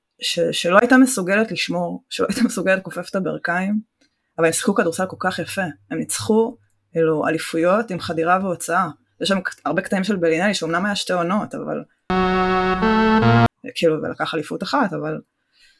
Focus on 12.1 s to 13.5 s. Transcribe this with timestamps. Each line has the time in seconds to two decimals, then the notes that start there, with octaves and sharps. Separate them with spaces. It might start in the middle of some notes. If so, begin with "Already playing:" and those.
Already playing: F#3
12.82 A3
13.22 A#2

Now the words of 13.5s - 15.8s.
כאילו ולקח אליפות אחת, אבל